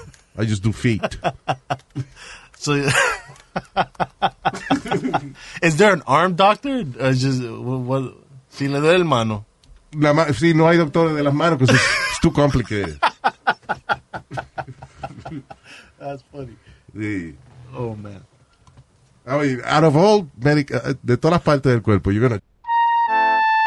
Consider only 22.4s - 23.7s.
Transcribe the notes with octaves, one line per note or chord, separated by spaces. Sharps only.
A#5
A3 C4 E4 A5